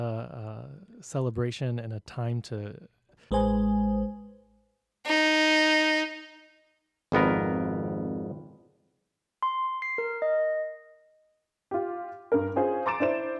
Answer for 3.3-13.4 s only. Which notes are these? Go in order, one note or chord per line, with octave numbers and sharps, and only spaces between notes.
A1 G#3 B4 C5 G#5
D#4
G#1 F2 B3 A#4
C6
C7
A#4
D#5
F4 G4
G2 A#4
C#4 F4 G#4 C5
A#5 C6 D6 A6 D7 E7
D4 E4 C5 E7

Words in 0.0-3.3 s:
uh, celebration and a time to